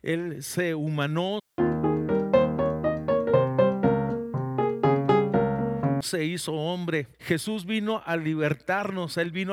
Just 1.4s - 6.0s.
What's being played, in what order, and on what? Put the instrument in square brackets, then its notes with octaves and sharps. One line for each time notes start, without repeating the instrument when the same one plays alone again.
[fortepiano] D#2 F4
D#3 G#4
G3 A#4
D#2 C5
D#2 C#5
D#3 D#5
A#3 C#5
A#4
C3 C5
G3 C5
C#2 A#4
A#3
C3
A#3 G#4
C#3 G#4
G3 G#4
C#2 A#4
A#3
C#3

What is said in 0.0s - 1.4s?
Él se humanó,